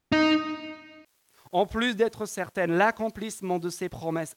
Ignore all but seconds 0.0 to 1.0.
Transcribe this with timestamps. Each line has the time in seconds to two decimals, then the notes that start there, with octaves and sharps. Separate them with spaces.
0.12 D#4